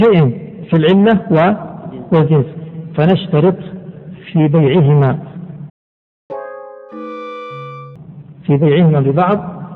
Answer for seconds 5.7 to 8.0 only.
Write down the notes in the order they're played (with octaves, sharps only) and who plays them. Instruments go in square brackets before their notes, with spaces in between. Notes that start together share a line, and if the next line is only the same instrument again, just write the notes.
[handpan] G#4 C5 C#5 [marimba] E5 G#5 A5
[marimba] A3 D#4 [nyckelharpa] B4 [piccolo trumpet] D6
[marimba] C#3